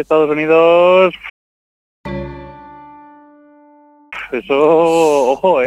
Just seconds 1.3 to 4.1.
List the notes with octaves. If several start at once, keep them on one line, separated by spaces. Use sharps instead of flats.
C2 C#3 G3 C#4 D4 F4 C#5